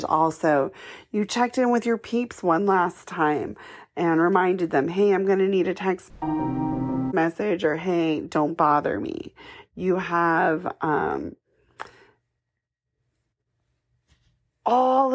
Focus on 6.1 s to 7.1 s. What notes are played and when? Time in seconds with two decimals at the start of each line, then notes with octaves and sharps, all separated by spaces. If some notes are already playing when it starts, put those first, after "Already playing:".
6.22 D#3 G5 A#5
6.39 C3
6.55 D#3
6.72 C3
6.89 C3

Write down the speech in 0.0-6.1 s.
also, you checked in with your peeps one last time and reminded them, hey, I'm going to need a text